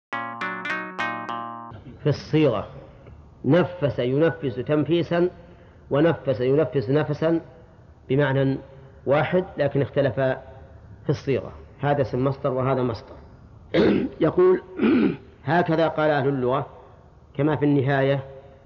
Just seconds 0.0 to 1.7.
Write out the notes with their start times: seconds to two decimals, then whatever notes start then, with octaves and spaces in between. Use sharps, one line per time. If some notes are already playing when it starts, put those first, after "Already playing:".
0.13 A#2 C#4
0.41 F#3 D4
0.65 D4
0.70 F#3 D#4
0.99 A#2 D#4
1.29 A#2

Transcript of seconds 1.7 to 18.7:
في الصيغة. نفس ينفس تنفيسا ونفس ينفس نفسا بمعنى واحد لكن اختلف في الصيغة. هذا اسم مصدر وهذا مصدر. يقول هكذا قال أهل اللغة كما في النهاية